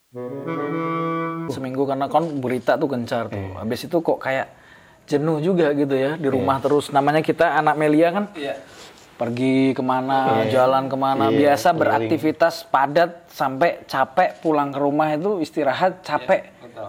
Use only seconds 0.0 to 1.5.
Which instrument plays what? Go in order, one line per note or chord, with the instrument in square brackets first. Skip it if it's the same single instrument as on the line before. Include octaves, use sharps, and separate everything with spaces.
[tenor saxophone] B2
C#3
E3
D3
E3
E3